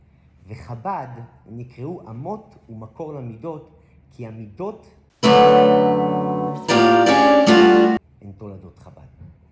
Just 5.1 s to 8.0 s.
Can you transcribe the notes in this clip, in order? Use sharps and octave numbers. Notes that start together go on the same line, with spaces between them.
F#2 D3 F#3 A3 B4
A2 A#3 F4 G4 D5 A#5
C#4 D4 G4 G#4 D5
G3 A3 D4 F4 F#4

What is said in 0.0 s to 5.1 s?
וחב"ד נקראו אמות ומקור למידות, כי המידות